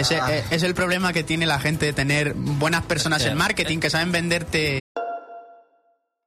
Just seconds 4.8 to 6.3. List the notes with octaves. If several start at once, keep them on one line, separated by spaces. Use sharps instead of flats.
F5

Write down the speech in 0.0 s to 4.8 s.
Ese eh, es el problema que tiene la gente de tener buenas personas Es que- en marketing que saben venderte.